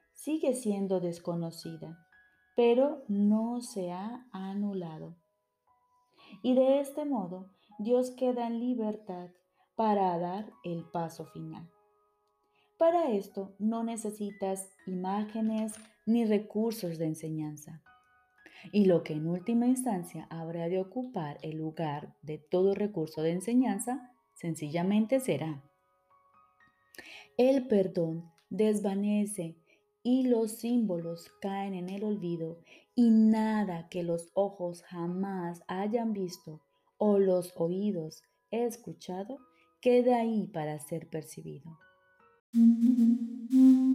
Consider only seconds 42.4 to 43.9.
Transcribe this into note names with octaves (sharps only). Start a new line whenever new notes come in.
A#3
A#3
C4
A#3
C4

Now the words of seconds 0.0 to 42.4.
sigue siendo desconocida, pero no se ha anulado. Y de este modo, Dios queda en libertad para dar el paso final. Para esto no necesitas imágenes ni recursos de enseñanza. Y lo que en última instancia habrá de ocupar el lugar de todo recurso de enseñanza, sencillamente será el perdón desvanece y los símbolos caen en el olvido y nada que los ojos jamás hayan visto o los oídos escuchado queda ahí para ser percibido.